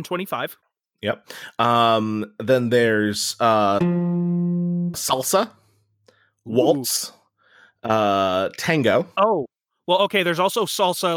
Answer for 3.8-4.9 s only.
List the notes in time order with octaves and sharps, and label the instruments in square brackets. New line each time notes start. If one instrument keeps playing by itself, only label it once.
[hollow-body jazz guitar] F3